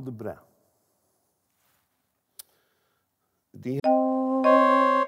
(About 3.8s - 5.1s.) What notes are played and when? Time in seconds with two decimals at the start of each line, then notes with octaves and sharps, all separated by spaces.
3.84 C4 D#5 G5
4.44 C5 C#5 D#5